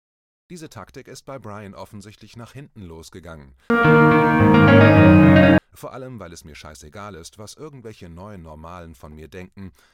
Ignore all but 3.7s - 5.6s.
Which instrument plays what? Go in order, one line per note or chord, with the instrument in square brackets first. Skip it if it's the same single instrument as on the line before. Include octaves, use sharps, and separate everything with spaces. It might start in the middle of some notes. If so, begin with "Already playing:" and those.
Already playing: [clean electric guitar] A#3
D#3
D#3
G#2
A#3
D#3 C#4
D#4
F#2
C#3
D#4
C#4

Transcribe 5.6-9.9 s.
vor allem weil es mir scheißegal ist, was irgendwelche neuen Normalen von mir denken,